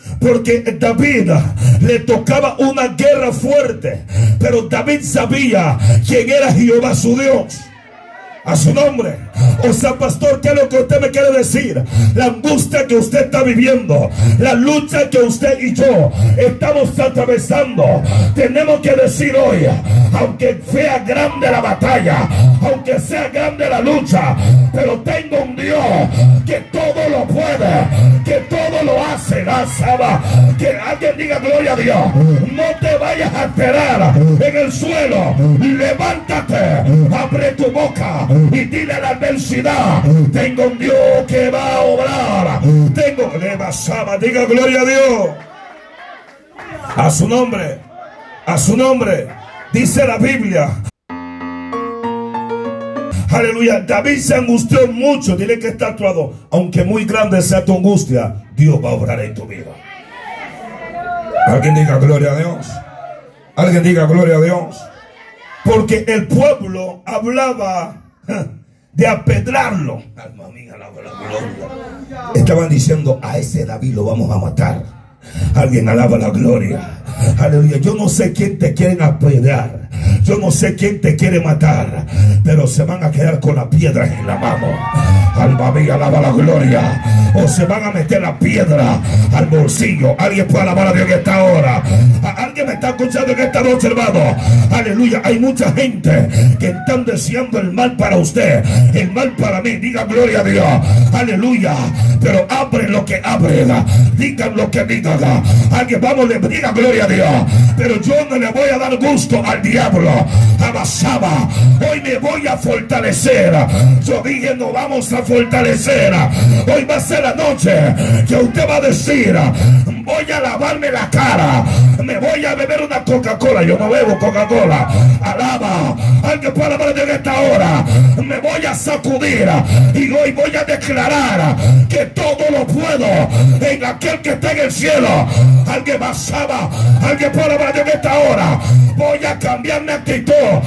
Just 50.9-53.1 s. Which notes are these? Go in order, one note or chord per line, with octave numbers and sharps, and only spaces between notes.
F2
F2
A#3 C#6
A#2 A#5
A#2 A5
A#4
A#2 C#5
C#5
C#4 D5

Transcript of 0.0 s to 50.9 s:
porque David le tocaba una guerra fuerte, pero David sabía quién era Jehová su Dios a su nombre. O sea, pastor, ¿qué es lo que usted me quiere decir? La angustia que usted está viviendo, la lucha que usted y yo estamos atravesando. Tenemos que decir hoy, aunque sea grande la batalla, aunque sea grande la lucha, pero tengo un Dios que todo lo puede, que todo lo hace. Saba. Que alguien diga gloria a Dios. No te vayas a esperar en el suelo. Levántate, abre tu boca y dile a la adversidad, tengo un Dios que va a obrar. Tengo, le basaba, diga gloria a Dios. A su nombre, a su nombre. Dice la Biblia,